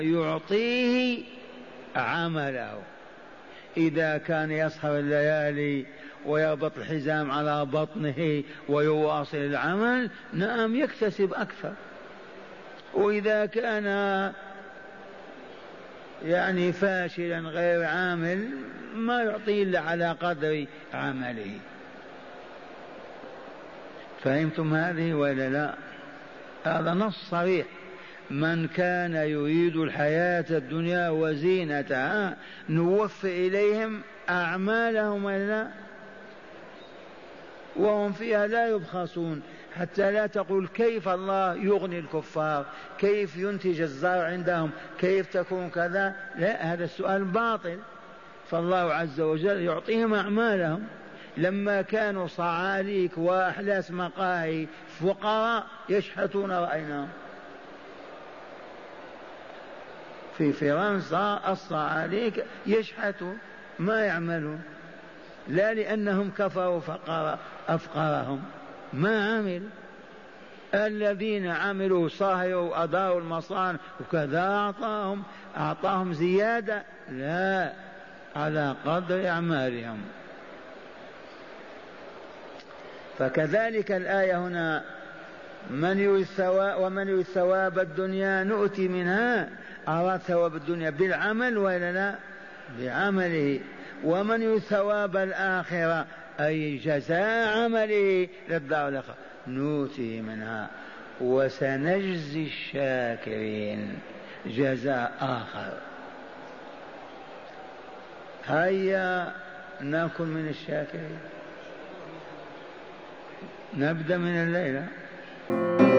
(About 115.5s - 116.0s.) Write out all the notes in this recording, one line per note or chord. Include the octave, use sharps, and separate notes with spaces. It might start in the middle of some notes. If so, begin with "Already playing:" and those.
Already playing: A2 F3 C4
B2 G3 C4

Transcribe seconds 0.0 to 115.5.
يعطيه عمله. إذا كان يسهر الليالي ويربط الحزام على بطنه ويواصل العمل نعم يكتسب أكثر. وإذا كان يعني فاشلا غير عامل ما يعطي إلا على قدر عمله. فهمتم هذه ولا لا؟ هذا نص صريح. من كان يريد الحياة الدنيا وزينتها نوفي إليهم أعمالهم ولا وهم فيها لا يبخسون. حتى لا تقول كيف الله يغني الكفار؟ كيف ينتج الزرع عندهم؟ كيف تكون كذا؟ لا هذا السؤال باطل. فالله عز وجل يعطيهم أعمالهم. لما كانوا صعاليك وأحلاس مقاهي فقراء يشحتون رأيناهم. في فرنسا الصعاليك يشحتون ما يعملون. لا لأنهم كفروا فقر أفقرهم. ما عمل؟ الذين عملوا صاهروا وأداروا المصانع وكذا أعطاهم أعطاهم زيادة؟ لا على قدر أعمالهم. فكذلك الآية هنا من يريد ومن يريد ثواب الدنيا نؤتي منها. أراد ثواب الدنيا بالعمل ولا لا؟ بعمله. ومن يريد ثواب الآخرة أي جزاء عمله للدار الآخرة. نؤتي منها. وسنجزي الشاكرين. جزاء آخر. هيا نأكل من الشاكرين. نبدأ من الليلة